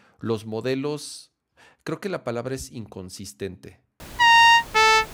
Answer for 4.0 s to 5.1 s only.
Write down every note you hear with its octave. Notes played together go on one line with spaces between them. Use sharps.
A#5
A4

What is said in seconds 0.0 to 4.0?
Los modelos, creo que la palabra es inconsistente.